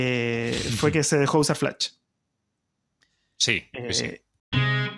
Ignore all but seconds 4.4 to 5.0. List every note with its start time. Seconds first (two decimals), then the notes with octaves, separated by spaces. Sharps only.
4.54 C3 G#3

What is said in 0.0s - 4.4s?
fue que se dejó usar Flash. Sí, sí.